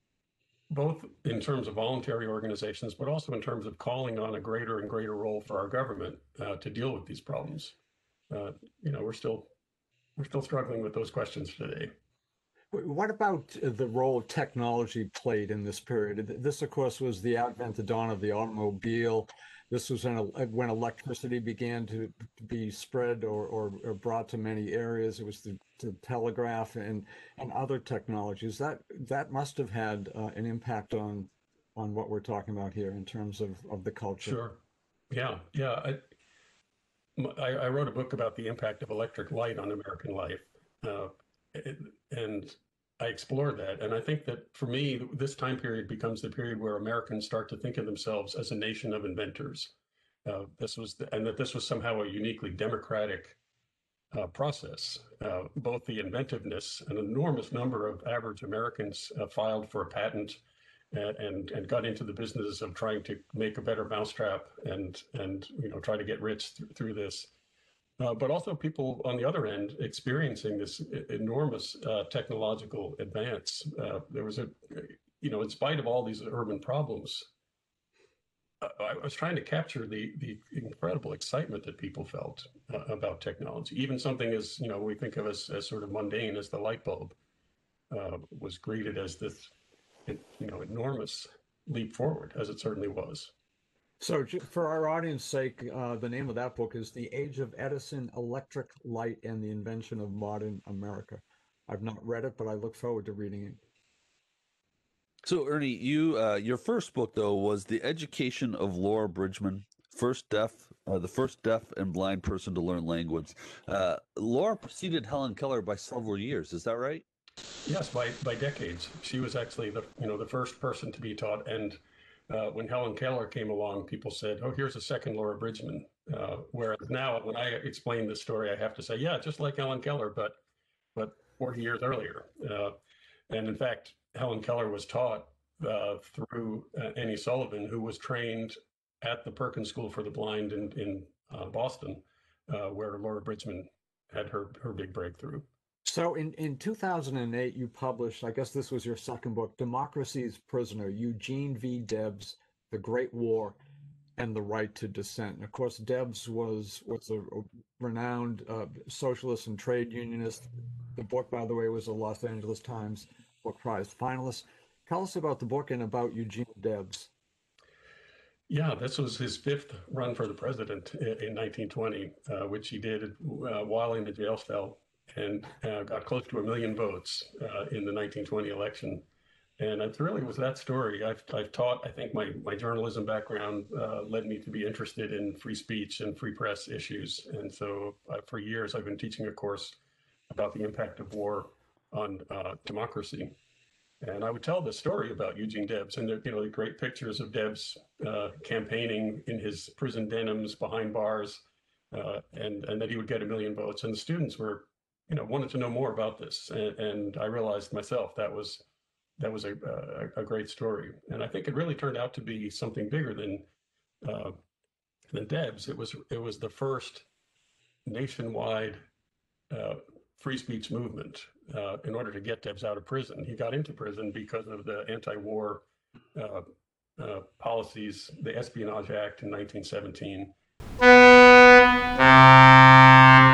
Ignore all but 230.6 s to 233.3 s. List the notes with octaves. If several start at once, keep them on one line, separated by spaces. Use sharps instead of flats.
B3
C3